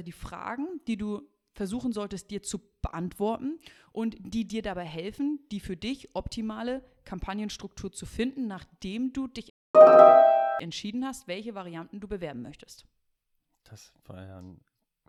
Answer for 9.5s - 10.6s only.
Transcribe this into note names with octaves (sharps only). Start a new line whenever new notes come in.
D#5
G5
E6
G5
E5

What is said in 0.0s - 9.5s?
die Fragen, die du versuchen solltest, dir zu beantworten und die dir dabei helfen, die für dich optimale Kampagnenstruktur zu finden, nachdem du dich